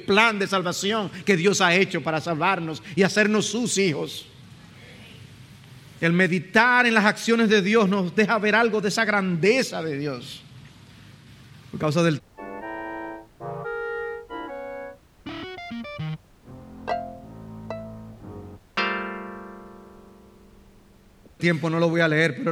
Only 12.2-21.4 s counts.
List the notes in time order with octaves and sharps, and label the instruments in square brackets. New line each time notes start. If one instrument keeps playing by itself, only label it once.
[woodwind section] C#2 G2 G#3 D4 A5 C#6
E2 A2 E4 G5 A#5
A#2 C#3 E3
G#4 A#4
C2 A#2 D4 E4 A#4 B5
B3 C#4 B4 C#5
[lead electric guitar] D4 E4
F#4
F5
A#3
D5
D#3
[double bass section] F1 C3
[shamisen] C5 E5 F5
[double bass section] A1
[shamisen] E5
[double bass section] F#1 G#2
[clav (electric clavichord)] G3 A3 F4 A#4 C5 F5